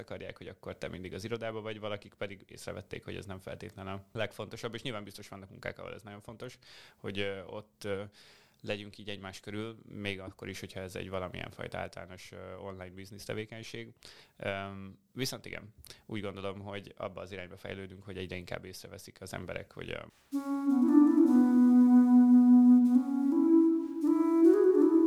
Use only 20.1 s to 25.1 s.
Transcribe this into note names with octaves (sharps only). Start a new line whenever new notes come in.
C#4
B3
E4
D4
E4
C#4
B3
B3
C#4
E4
D4
E4
F#4
G#4
F#4
D4
E4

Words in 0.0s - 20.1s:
akarják, hogy akkor te mindig az irodába vagy, valakik pedig észrevették, hogy ez nem feltétlen a legfontosabb, és nyilván biztos vannak munkák, ahol ez nagyon fontos, hogy ott legyünk így egymás körül, még akkor is, hogyha ez egy valamilyen fajta általános online biznisz tevékenység. Viszont igen, úgy gondolom, hogy abba az irányba fejlődünk, hogy egyre inkább észreveszik az emberek, hogy a